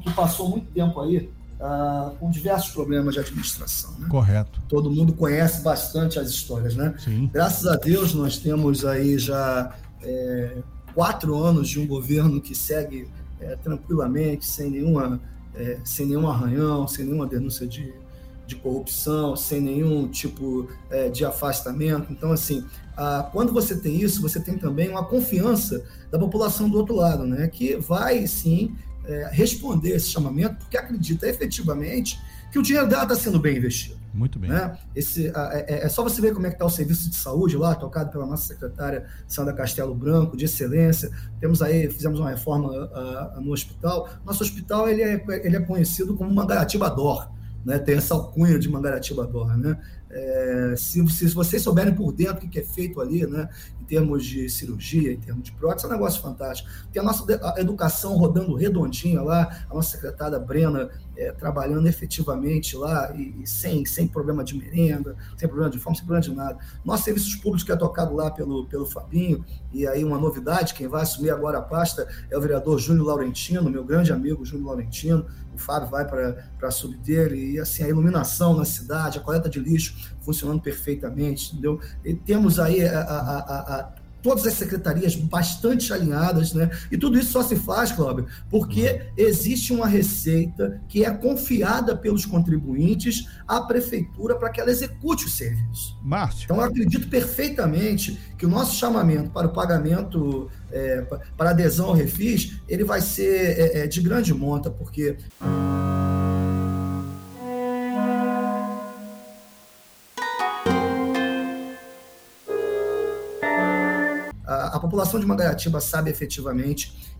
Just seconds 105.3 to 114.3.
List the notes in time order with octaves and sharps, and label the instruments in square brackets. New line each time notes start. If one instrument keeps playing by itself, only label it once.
[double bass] F#2 C#3
[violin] B3 B4
[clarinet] G#3
[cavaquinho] B4 A#5
F#4 G#4
[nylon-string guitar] C4 A#4 [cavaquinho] C5 C6
[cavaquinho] F4 C5
[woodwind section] C2 G#4
[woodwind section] G2 E5 A#5 [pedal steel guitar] D4
[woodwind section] D2 G#2 F#3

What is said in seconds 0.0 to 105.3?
que passou muito tempo aí ah, com diversos problemas de administração. Né? Correto. Todo mundo conhece bastante as histórias, né? Sim. Graças a Deus nós temos aí já é, quatro anos de um governo que segue é, tranquilamente, sem nenhuma, é, sem nenhum arranhão, sem nenhuma denúncia de, de corrupção, sem nenhum tipo é, de afastamento. Então, assim, quando você tem isso, você tem também uma confiança da população do outro lado, né? Que vai sim é, responder esse chamamento, porque acredita efetivamente que o dinheiro dela está sendo bem investido. Muito bem. Né? Esse, é, é, só você ver como é que está o serviço de saúde lá, tocado pela nossa secretária Sandra Castelo Branco, de excelência. Temos aí, fizemos uma reforma uh, no hospital. Nosso hospital ele é, ele é conhecido como Mangaratiba Dor. Né, tem essa alcunha de Mangaratiba Dor, né? É, se, se vocês souberem por dentro o que é feito ali, né, em termos de cirurgia, em termos de prótese, é um negócio fantástico. Tem a nossa a educação rodando redondinha lá, a nossa secretária Brena é, trabalhando efetivamente lá e, e, sem, sem problema de merenda, sem problema de fome, sem problema de nada. Nossos serviços públicos que é tocado lá pelo, pelo Fabinho, e aí uma novidade, quem vai assumir agora a pasta é o vereador Júnior Laurentino, meu grande amigo Júnior Laurentino, o Fábio vai para sub dele, e assim, a iluminação na cidade, a coleta de lixo funcionando perfeitamente, entendeu? E temos aí a, a, a, todas as secretarias bastante alinhadas, né? E tudo isso só se faz, Cláudio, porque existe uma receita que é confiada pelos contribuintes à prefeitura para que ela execute os serviços. Márcio. Então, eu acredito perfeitamente que o nosso chamamento para o pagamento, é, para adesão ao Refis, ele vai ser é, é, de grande monta, porque